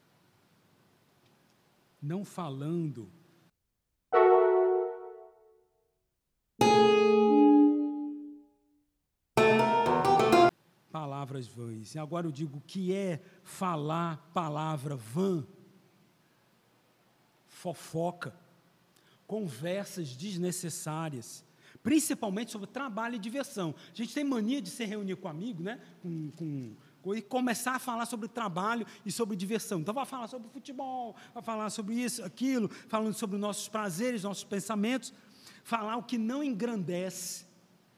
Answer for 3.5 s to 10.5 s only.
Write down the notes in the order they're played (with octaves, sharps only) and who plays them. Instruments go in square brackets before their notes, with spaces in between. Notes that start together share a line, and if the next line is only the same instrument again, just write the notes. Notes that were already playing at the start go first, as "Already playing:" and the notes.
[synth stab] F#4 A4 A#4 E5 F#5
[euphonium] A3 [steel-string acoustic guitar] G#4
[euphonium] D4
[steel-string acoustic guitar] A3
A#4
E2
G4
A3
F4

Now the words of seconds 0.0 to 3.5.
Não falando